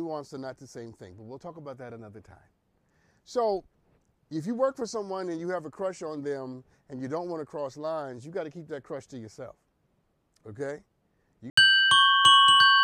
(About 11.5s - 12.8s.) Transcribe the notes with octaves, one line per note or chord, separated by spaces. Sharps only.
G6 F#7
C#6 G7
C#6 F#7
F#7
G6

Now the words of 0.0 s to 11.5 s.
nuanced are not the same thing, but we'll talk about that another time. So, if you work for someone and you have a crush on them and you don't want to cross lines, you got to keep that crush to yourself, okay? You